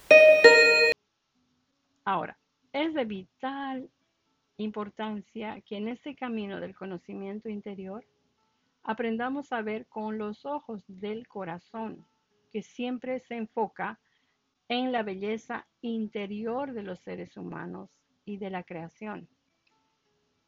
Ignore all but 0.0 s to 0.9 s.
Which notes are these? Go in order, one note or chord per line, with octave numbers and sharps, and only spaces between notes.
D#5 D#7
A#4 A#6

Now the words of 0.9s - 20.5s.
Ahora, es de vital importancia que en este camino del conocimiento interior aprendamos a ver con los ojos del corazón, que siempre se enfoca en la belleza interior de los seres humanos y de la creación.